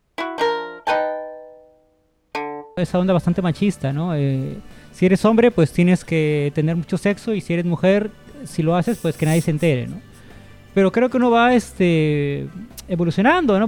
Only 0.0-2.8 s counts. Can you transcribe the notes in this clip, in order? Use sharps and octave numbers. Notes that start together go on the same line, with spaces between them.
E4 F#4
F3 D4 A#4
D#4 B4 G5 A5
D3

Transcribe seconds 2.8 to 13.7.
Esa onda bastante machista, ¿no? Eh, si eres hombre, pues tienes que tener mucho sexo y si eres mujer, si lo haces, pues que nadie se entere, ¿no? Pero creo que uno va este, evolucionando, ¿no?